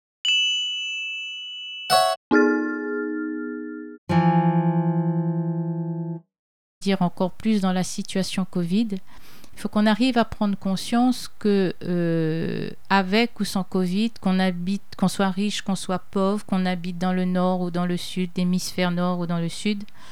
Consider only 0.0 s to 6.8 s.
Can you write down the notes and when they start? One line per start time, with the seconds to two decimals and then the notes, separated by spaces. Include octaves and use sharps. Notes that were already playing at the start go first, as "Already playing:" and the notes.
0.25 E7 F#7
1.90 C#5 E5 F#5
2.31 B3 D#4 G#4 F6 A6
4.09 E3 F3